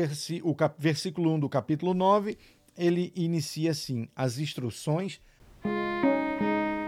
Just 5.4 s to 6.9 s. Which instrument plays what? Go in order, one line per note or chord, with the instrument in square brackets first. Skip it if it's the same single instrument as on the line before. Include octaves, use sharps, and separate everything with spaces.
[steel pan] G#3 [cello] F4
[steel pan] C#4 [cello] D#4
[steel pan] G#3 [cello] D#4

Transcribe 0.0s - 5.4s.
o versículo 1 do capítulo 9, ele inicia assim: as instruções